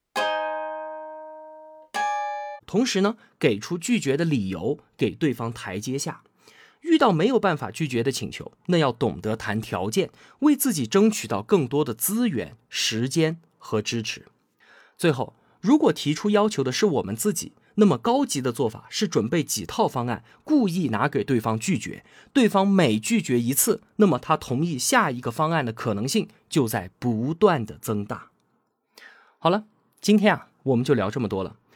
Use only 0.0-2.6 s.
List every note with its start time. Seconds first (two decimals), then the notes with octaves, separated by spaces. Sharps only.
0.16 D#4 C5 G#5
1.94 D5 G#5